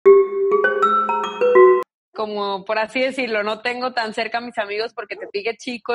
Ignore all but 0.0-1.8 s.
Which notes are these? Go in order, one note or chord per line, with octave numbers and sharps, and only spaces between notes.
G4
G#4
C5
E6
A#5
D6
B4
F#4